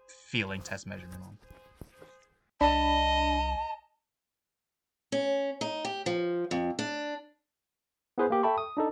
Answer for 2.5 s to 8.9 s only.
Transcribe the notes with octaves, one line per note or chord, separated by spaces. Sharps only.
C2 D4 D#5 A5 B5
C#4
D#4
G4
F3
F2
D4
B3 E4 G#4 B4 C5
A#3 G4
A4 E5 G5 A5 B5 C#6
D#6
D4 D#4 A4